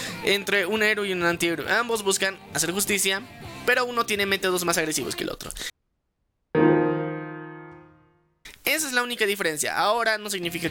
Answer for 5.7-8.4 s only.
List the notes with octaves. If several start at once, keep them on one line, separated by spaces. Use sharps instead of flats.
D#3 F3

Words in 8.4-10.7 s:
Esa es la única diferencia. Ahora no significa